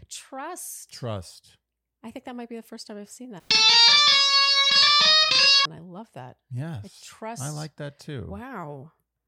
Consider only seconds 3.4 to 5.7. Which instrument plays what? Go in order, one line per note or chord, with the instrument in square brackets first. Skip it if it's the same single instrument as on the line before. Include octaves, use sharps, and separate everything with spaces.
[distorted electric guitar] A4
A#4
D5
C#5
C#5
D5
D#5
C5
C#5